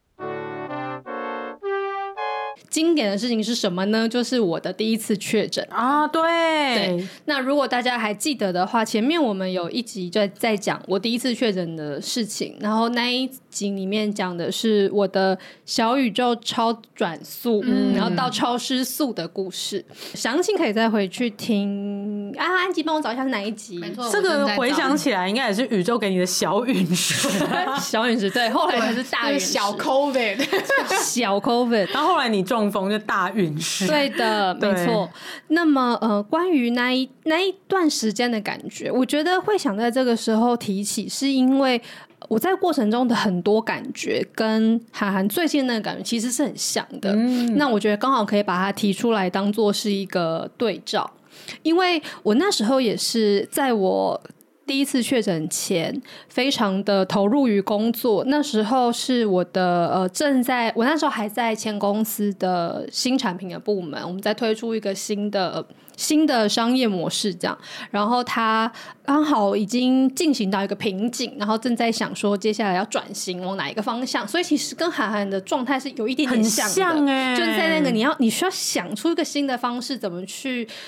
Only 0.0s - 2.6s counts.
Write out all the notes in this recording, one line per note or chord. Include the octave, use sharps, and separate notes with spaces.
A2 D3 A3 D4 F#4
C3 C4 D4
A#3 D4 F#4 A4 C5 C#5
G4
A4 C#5 D5 F#5 G#5 C6